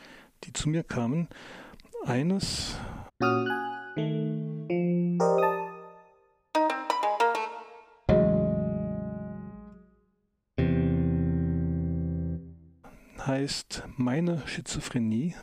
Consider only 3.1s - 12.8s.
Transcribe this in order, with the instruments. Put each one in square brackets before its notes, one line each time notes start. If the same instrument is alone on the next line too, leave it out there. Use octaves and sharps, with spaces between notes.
[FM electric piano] A#2 C#4 F#4 D#6 F6
G#5 F#6
D#3 A3
F3
G4 A#4 C5 D5 D#5
A5 D#6
[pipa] D#4
C4
B5
G#3
A#3
A3
[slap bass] A1 E2 C#3 [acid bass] F#3 [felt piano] G#3 [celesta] D#5
[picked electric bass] E2 C3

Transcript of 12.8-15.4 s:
heißt Meine Schizophrenie.